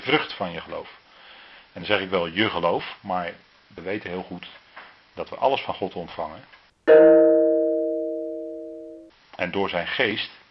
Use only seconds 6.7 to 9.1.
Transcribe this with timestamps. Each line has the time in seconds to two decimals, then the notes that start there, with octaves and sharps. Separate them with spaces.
6.88 E4 A#4 C5 D#5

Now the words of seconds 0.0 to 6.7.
vrucht van je geloof. En dan zeg ik wel je geloof, maar we weten heel goed dat we alles van God ontvangen.